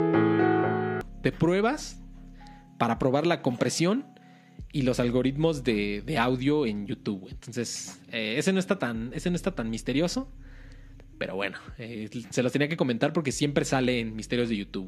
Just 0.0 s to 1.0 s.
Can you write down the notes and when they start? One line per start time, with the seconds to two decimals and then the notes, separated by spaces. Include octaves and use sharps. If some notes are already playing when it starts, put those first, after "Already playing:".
Already playing: E3 G#4 A4
0.13 A2 G#4
0.39 E3 F#4
0.64 A2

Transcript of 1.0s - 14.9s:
de pruebas para probar la compresión y los algoritmos de, audio en YouTube. Entonces, eh, ese, no está tan, ese no está tan misterioso. Pero bueno, eh, se los tenía que comentar porque siempre sale en Misterios de YouTube,